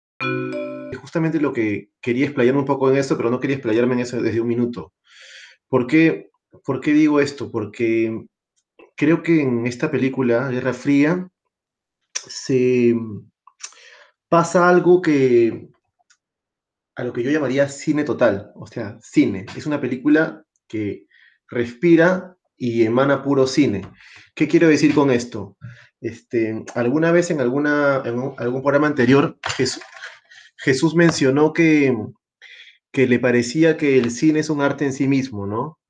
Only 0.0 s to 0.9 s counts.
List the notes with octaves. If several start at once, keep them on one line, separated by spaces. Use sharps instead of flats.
C3 C4 D#4 F#4
D5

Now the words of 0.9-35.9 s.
es justamente lo que quería explayarme un poco en eso, pero no quería explayarme en eso desde un minuto. ¿Por qué, ¿Por qué digo esto? Porque creo que en esta película, Guerra Fría, se pasa algo que a lo que yo llamaría cine total, o sea, cine. Es una película que respira y emana puro cine. ¿Qué quiero decir con esto? Este, alguna vez en, alguna, en algún programa anterior, Jesús, Jesús mencionó que, que le parecía que el cine es un arte en sí mismo, ¿no?